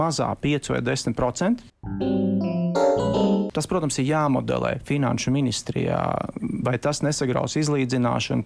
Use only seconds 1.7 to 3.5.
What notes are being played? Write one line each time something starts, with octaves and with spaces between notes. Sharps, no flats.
A1 G2
G#2 F#3 G3 C4
F3 E4
C#4 D4 G4 A4 A#4 F5
A#1 G#3 C#4 B4
G3 G#3 A#3 C4 D#4 A4